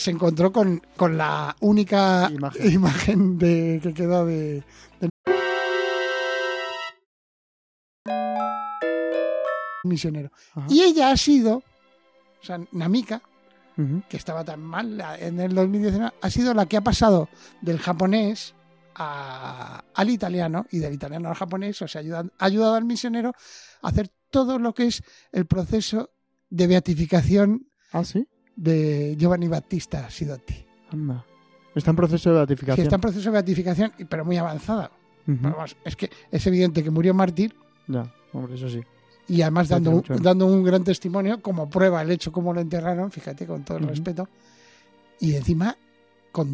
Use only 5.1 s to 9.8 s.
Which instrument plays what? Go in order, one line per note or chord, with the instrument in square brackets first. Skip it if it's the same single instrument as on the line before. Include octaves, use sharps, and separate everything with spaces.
[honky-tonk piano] F#4 G4 [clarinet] C5 [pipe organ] E5 A#5 B5
[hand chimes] A3 D5 F#5
G#5 E6
E4 B4 D#5 A6
C5 D5 D#5
C#6 E6 A6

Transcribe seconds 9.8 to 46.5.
misionero. Ajá. Y ella ha sido, o sea, Namika, que estaba tan mal en el 2019, ha sido la que ha pasado del japonés a- al italiano y del italiano al japonés, o sea, ayuda- ha ayudado al misionero a hacer todo lo que es el proceso de beatificación Ah, sí. de Giovanni Battista Sidotti. Anda. Está en proceso de Sí, beatificación. está en proceso de beatificación, pero muy avanzada. Ujú. Pero vamos, es que es evidente que murió mártir Ya, hombre, eso sí. y además Sí, dando, un- dando un gran testimonio como prueba el hecho cómo lo enterraron, fíjate, con todo el respeto. Y encima con